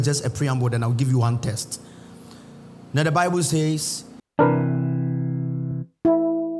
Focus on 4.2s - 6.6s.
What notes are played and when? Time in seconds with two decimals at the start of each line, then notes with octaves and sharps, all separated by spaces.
4.39 C3 E3 D4 A#4 B4
6.05 E4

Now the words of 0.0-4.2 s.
a, just a preamble, then I'll give you one test. Now the Bible says